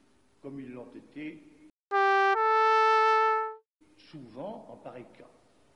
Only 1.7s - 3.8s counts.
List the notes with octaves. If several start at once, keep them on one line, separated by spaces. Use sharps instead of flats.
G4
A4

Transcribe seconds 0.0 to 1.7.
comme ils l'ont été